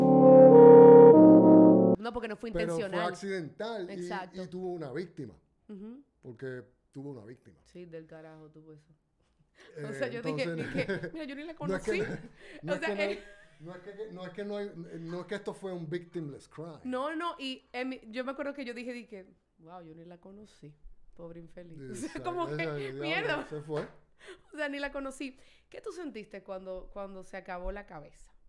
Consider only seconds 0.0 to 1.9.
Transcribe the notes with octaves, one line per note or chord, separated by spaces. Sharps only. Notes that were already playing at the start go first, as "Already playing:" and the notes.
Already playing: D3 F#3 C4
C5
A#4
A#2 F#3 A3 C4 D#4
D#4